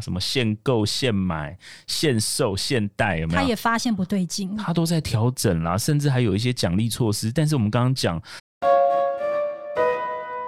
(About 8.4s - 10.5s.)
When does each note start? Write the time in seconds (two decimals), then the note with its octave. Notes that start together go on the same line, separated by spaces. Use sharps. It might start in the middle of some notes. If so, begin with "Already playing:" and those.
8.62 C#5 F5
8.91 C#5
9.19 D5
9.76 B4 D#5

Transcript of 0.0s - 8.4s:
什么限购、限买、限售、限贷，有没有？他也发现不对劲，他都在调整啦，甚至还有一些奖励措施。但是我们刚刚讲，